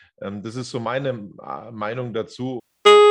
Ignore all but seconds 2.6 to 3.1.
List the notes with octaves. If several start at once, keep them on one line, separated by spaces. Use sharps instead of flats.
G#4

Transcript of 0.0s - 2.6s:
Ähm, das ist so meine äh, Meinung dazu.